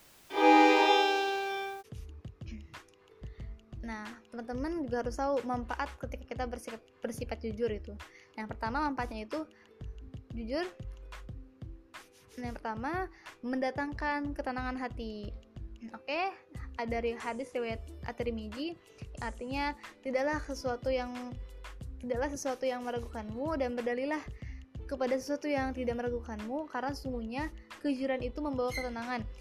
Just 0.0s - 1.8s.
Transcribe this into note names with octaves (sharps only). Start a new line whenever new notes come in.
D#4 G4 G#4 B4